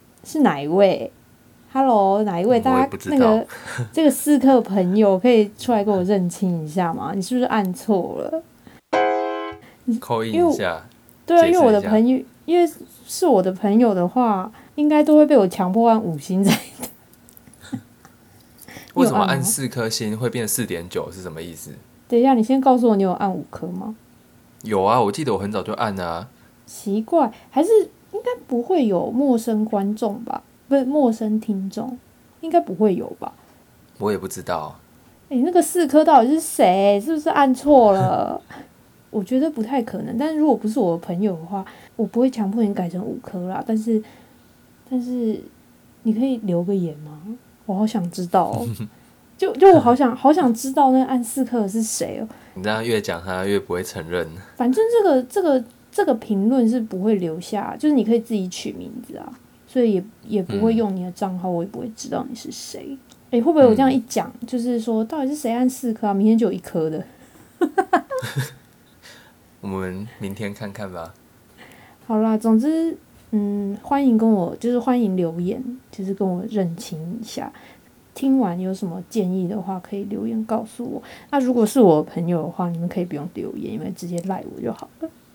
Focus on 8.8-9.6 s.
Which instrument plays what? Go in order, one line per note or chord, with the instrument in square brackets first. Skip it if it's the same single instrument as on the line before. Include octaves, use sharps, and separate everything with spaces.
[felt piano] E4 G#4 C5 F#5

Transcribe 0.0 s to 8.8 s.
是哪一位？Hello，哪一位？大家那个这个四颗朋友可以出来跟我认清一下吗？你是不是按错了？